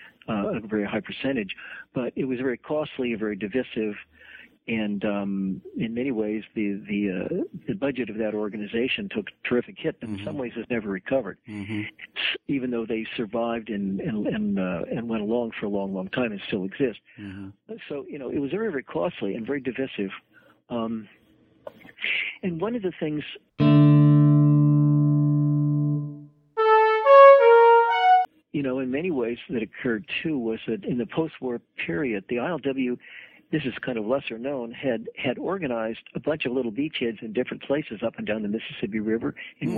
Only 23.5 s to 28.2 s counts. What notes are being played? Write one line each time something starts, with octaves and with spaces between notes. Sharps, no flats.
D3 A3
A4
C#5
A#4
F#5